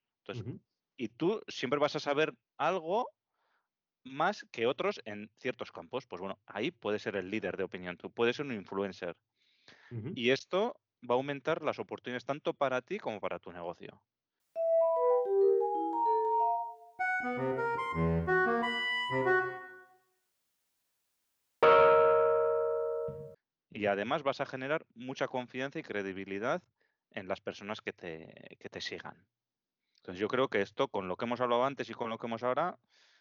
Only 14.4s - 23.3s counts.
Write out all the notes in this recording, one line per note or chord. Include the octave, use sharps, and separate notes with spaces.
E5
B5
B4
G5
G4
A#4
G#5
E4
A#5
A4
A#5
F5
F#5
B3
C3
A#4
C6
E2
F#4
A#3
B5
C3
F#4
A#4 C#5 D#5 E6 F6